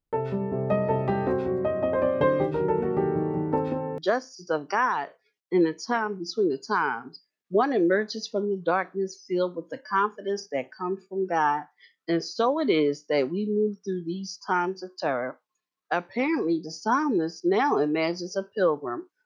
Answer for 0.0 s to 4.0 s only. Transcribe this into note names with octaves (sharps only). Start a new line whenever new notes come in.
C3 A4
G3
C3
G3 D#5
C3 A4
G3 G4
C4 F#4
F#3 F#4
F#3 D#5
C4 D#5
C5
C4 D5
D3 C5
D#3 G4
A#4
F#3
A4
A#3 F#4
D#3 G4
D#3
D#3
C4 A4
C4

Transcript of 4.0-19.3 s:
justice of God in the time between the times. One emerges from the darkness filled with the confidence that comes from God. And so it is that we move through these times of terror. Apparently, the psalmist now imagines a pilgrim